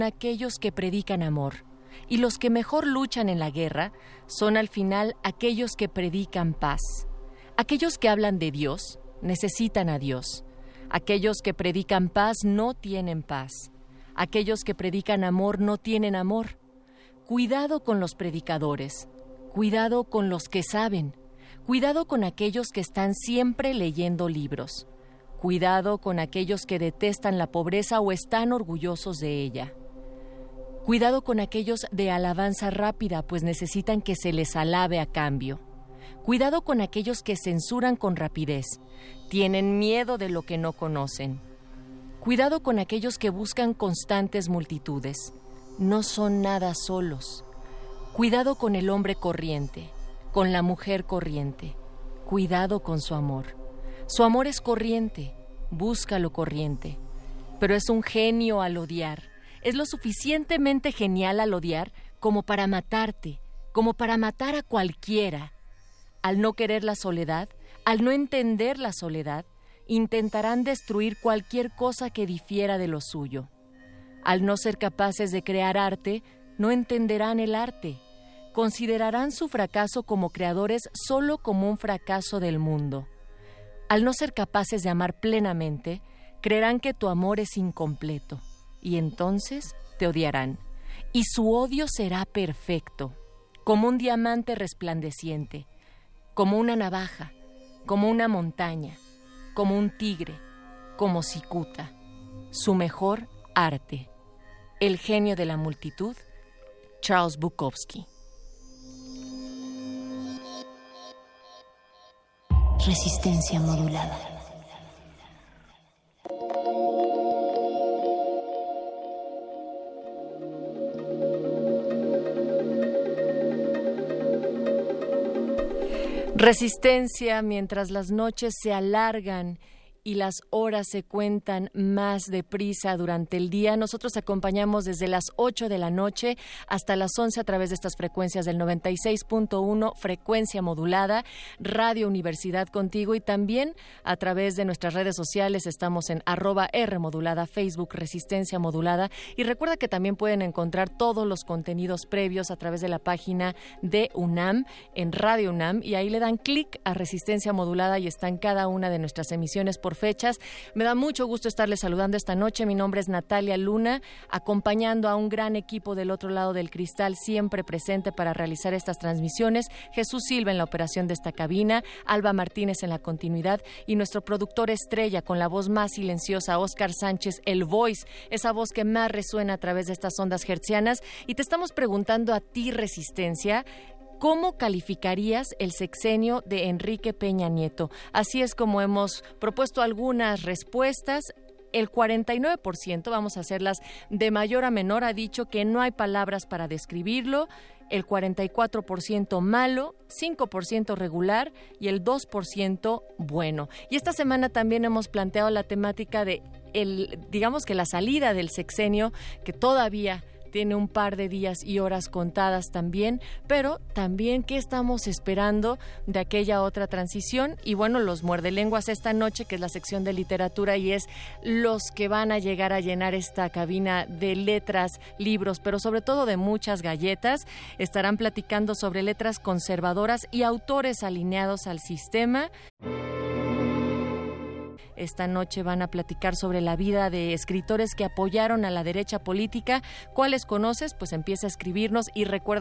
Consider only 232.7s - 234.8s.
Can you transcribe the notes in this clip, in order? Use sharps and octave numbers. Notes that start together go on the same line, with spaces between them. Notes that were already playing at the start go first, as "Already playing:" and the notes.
E2 B2 D4 A4 C5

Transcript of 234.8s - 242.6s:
Esta noche van a platicar sobre la vida de escritores que apoyaron a la derecha política. ¿Cuáles conoces? Pues empieza a escribirnos y recuerda